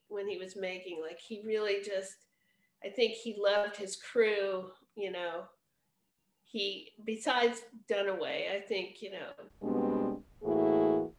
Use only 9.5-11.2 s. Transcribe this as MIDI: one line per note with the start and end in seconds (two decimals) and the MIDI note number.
9.62 10.14 47
9.62 10.14 55
9.62 10.14 56
9.62 10.14 59
9.62 10.14 60
9.62 10.14 62
10.43 11.03 45
10.43 11.03 52
10.43 11.03 58
10.43 11.03 64
10.43 11.03 66
10.43 11.03 68